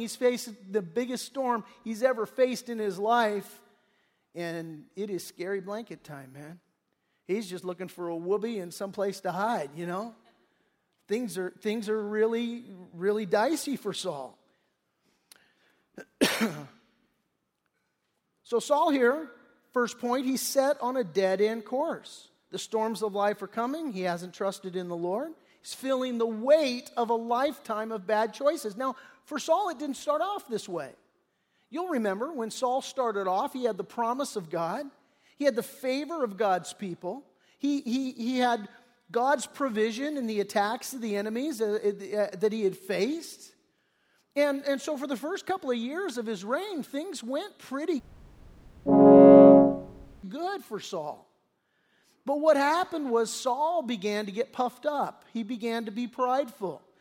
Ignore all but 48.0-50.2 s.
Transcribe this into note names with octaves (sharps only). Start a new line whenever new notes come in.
C#3 F#3 G#3 C#4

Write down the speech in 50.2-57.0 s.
good for Saul. But what happened was Saul began to get puffed up. He began to be prideful.